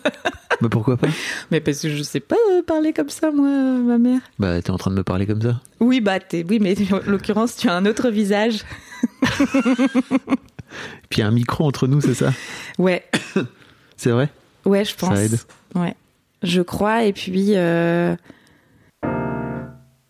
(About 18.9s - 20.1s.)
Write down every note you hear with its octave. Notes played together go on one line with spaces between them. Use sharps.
D2 C3 F3 A#3 D#4